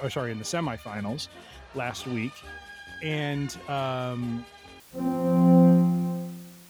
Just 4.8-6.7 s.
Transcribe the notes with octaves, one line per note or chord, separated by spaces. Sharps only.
F3 C4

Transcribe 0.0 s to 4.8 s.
Oh, sorry, in the semifinals last week, and um,